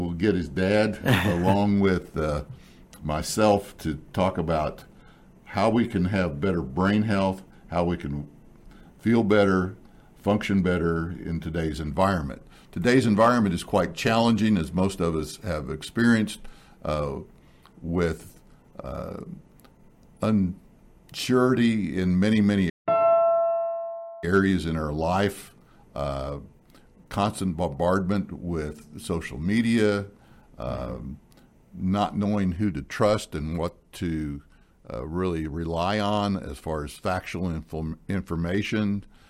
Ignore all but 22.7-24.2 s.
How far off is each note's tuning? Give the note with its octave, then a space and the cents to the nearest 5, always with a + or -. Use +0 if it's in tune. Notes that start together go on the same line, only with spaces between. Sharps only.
E5 +30 A5 +0 C6 +25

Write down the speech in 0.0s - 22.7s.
will get his dad along with uh, myself to talk about how we can have better brain health, how we can feel better, function better in today's environment. Today's environment is quite challenging, as most of us have experienced, uh, with uh, unsurety in many, many